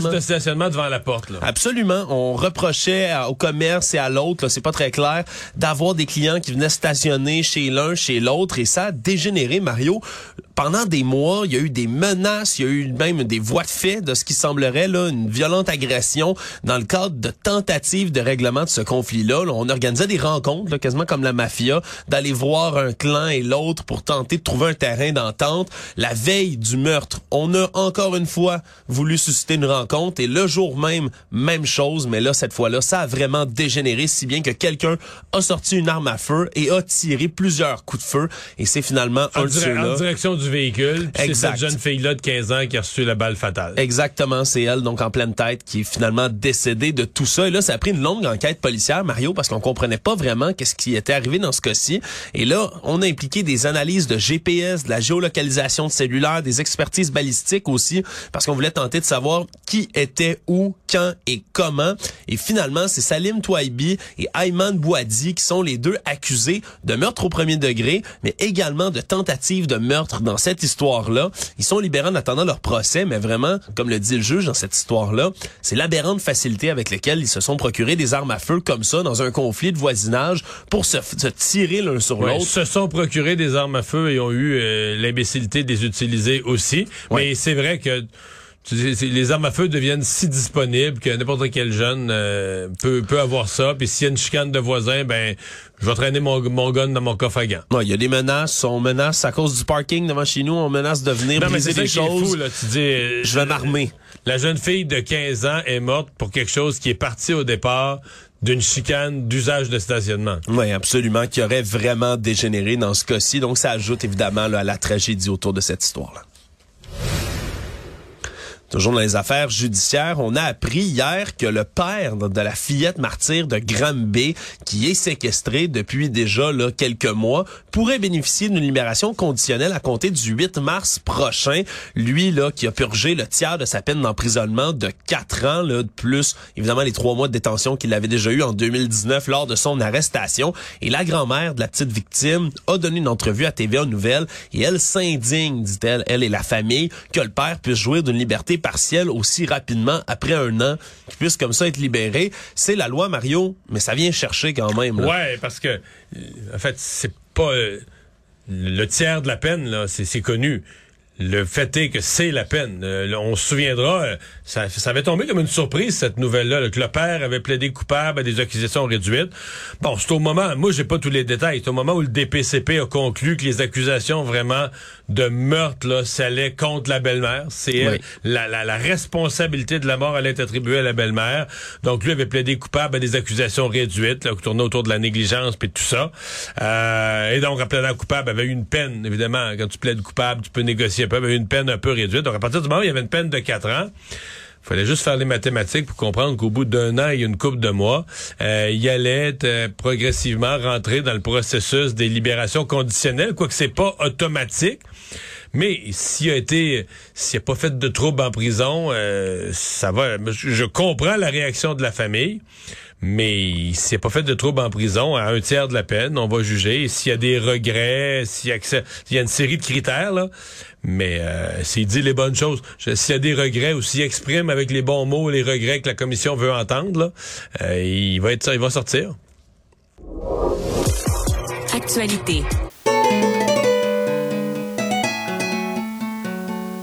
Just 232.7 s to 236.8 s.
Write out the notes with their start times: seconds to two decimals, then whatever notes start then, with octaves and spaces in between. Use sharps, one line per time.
232.86 B2 A4 C#5
233.04 G#4 B4
233.10 G#3
233.22 A4 C#5
233.34 G#3
233.40 E5
233.48 D5
233.56 G#3 C#5
233.63 B4 D5
233.83 G#3
234.07 D3
234.31 G#3
234.55 G#3
234.78 G#3 E5
234.91 F#5
235.03 A2 E5 G#5
235.28 F#3
235.40 E5 G#5
235.52 A3
235.76 A3
236.00 A3
236.24 F#3
236.48 A3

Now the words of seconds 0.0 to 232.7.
de stationnement devant la porte. Là. Absolument. On reprochait à- au commerce et à l'autre, c'est pas très clair, d'avoir des clients qui venaient stationner chez l'un, chez l'autre, et ça a dégénéré, Mario. Pendant des mois, il y a eu des menaces, il y a eu même des voies de fait de ce qui semblerait là une violente agression dans le cadre de tentatives de règlement de ce conflit-là. Là, on organisait des rencontres, là, quasiment comme la mafia, d'aller voir un clan et l'autre pour tenter de trouver un terrain d'entente. La veille du meurtre, on a encore une fois voulu susciter une rencontre et le jour même, même chose, mais là, cette fois-là, ça vraiment dégénéré, si bien que quelqu'un a sorti une arme à feu et a tiré plusieurs coups de feu et c'est finalement En, un dire- en direction du véhicule. C'est cette jeune fille-là de 15 ans qui a reçu la balle fatale. Exactement, c'est elle, donc en pleine tête, qui est finalement décédée de tout ça. Et là, ça a pris une longue enquête policière, Mario, parce qu'on comprenait pas vraiment qu'est-ce qui était arrivé dans ce cas-ci. Et là, on a impliqué des analyses de GPS, de la géolocalisation de cellulaire, des expertises balistiques aussi, parce qu'on voulait tenter de savoir qui était où, quand et comment. Et finalement, c'est Salim Touaibi et Ayman Bouadi qui sont les deux accusés de meurtre au premier degré, mais également de tentative de meurtre dans cette histoire-là. Ils sont libérés en attendant leur procès, mais vraiment, comme le dit le juge dans cette histoire-là, c'est l'aberrante facilité avec laquelle ils se sont procurés des armes à feu comme ça dans un conflit de voisinage pour se, se tirer l'un sur Ouais, l'autre. se sont procurés des armes à feu et ont eu euh, l'imbécilité de les utiliser aussi. Ouais. Mais c'est vrai que les armes à feu deviennent si disponibles que n'importe quel jeune euh, peut, peut avoir ça. Puis s'il y a une chicane de voisin, ben je vais traîner mon, mon gun dans mon coffre à gants. Ouais, Il y a des menaces, on menace à cause du parking devant chez nous, on menace de venir Non, mais briser ça des choses. fou, là. Tu dis, euh, Je vais m'armer. La jeune fille de 15 ans est morte pour quelque chose qui est parti au départ d'une chicane d'usage de stationnement. Oui, absolument, qui aurait vraiment dégénéré dans ce cas-ci. Donc, ça ajoute évidemment là, à la tragédie autour de cette histoire-là. Toujours dans les affaires judiciaires, on a appris hier que le père de la fillette martyre de Granby, qui est séquestré depuis déjà là, quelques mois, pourrait bénéficier d'une libération conditionnelle à compter du 8 mars prochain. Lui, là, qui a purgé le tiers de sa peine d'emprisonnement de 4 ans, là, de plus, évidemment, les trois mois de détention qu'il avait déjà eu en 2019 lors de son arrestation. Et la grand-mère de la petite victime a donné une entrevue à TVA Nouvelles et elle s'indigne, dit-elle, elle et la famille, que le père puisse jouir d'une liberté partielle aussi rapidement après un an, qu'il puisse comme ça être libéré. C'est la loi, Mario, mais ça vient chercher quand même. là. Ouais, parce que, en fait, c'est pas euh, le tiers de la peine, là, c'est connu. Le fait est que c'est la peine. Euh, on se souviendra, euh, ça, ça avait tombé comme une surprise cette nouvelle-là, là, que le père avait plaidé coupable à des accusations réduites. Bon, c'est au moment, moi j'ai pas tous les détails, c'est au moment où le DPCP a conclu que les accusations vraiment de meurtre là, s'allaient contre la belle-mère. C'est elle, Oui. la, la, la responsabilité de la mort allait être attribuée à la belle-mère. Donc lui avait plaidé coupable à des accusations réduites, là, qui tournaient autour de la négligence puis tout ça. Euh, et donc en plaidant coupable, avait eu une peine, évidemment, quand tu plaides coupable, tu peux négocier un peu, avait eu une peine un peu réduite. Donc à partir du moment où il y avait une peine de 4 ans, fallait juste faire les mathématiques pour comprendre qu'au bout d'un an et une couple de mois, euh, il allait euh, progressivement rentrer dans le processus des libérations conditionnelles, quoique c'est pas automatique. Mais s'il a été, s'il a pas fait de troubles en prison, euh, ça va. Je comprends la réaction de la famille, mais s'il a pas fait de troubles en prison, à un tiers de la peine, on va juger. S'il y a des regrets, s'il y a, il une série de critères là, mais euh, s'il dit les bonnes choses, s'il y a des regrets ou s'il exprime avec les bons mots les regrets que la commission veut entendre, euh, il va être, il va sortir. Actualité.